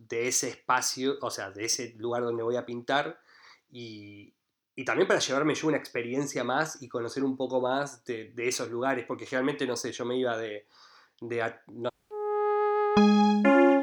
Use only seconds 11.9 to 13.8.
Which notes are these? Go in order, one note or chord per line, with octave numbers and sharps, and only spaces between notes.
G#4
G#3 G#5
C#4 F4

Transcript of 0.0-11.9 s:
de ese espacio, o sea, de ese lugar donde voy a pintar, y, también para llevarme yo una experiencia más y conocer un poco más de, de esos lugares, porque generalmente, no sé, yo me iba de, de no